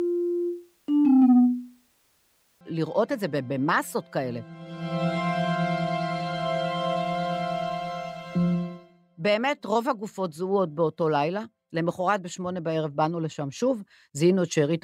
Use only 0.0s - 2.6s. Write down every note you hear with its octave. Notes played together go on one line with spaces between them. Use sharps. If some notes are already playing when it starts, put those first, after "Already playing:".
Already playing: F4
D4
C4
B3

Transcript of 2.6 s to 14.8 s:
לראות את זה במסות כאלה. באמת, רוב הגופות זוהו עוד באותו לילה. למחרת בשמונה בערב באנו לשם שוב, זיהינו את שארית